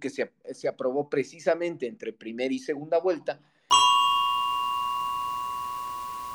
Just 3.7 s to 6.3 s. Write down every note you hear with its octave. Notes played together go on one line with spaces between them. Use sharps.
B5 C#6 F7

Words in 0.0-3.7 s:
que se, aprobó precisamente entre primera y segunda vuelta,